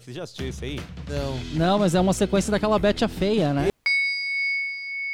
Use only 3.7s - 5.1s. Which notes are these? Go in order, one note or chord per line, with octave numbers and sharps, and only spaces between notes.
C#7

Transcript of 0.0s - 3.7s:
Você já assistiu isso aí? Não. Não, mas é uma sequência daquela Betty a Feia, né?